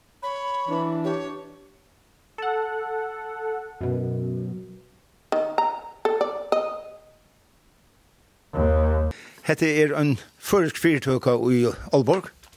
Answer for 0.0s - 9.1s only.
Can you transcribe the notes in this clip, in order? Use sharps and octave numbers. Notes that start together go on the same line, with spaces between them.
C#5 B5
E3 D4
G4 C#5
A4 F#5
F#2 B2
D#3
A#5
A4
D5
D#5
D#2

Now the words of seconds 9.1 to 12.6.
hette er en førisk fyrtøk i Aalborg.